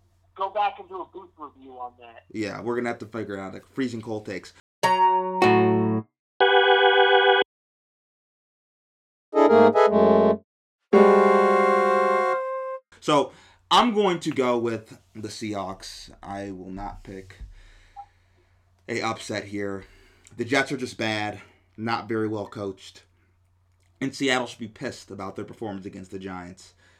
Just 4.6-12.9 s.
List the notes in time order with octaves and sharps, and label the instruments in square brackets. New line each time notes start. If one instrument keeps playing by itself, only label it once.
[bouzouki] F#3 A#5
[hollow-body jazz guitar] A2 F#4
[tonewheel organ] G4 B4 F#5 G#5
[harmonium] D4 E4 G#4 A4 D#5
G#2 A3 A#3 G#4 A#4
G#4 A4 B4 D#5 E5 G#5
F#2 G#3 A3
[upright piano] G3 G#3 [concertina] F#4 F5 [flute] C5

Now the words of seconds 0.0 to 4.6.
go back and do a booth review on that. Yeah, we're gonna have to figure out like freezing cold takes.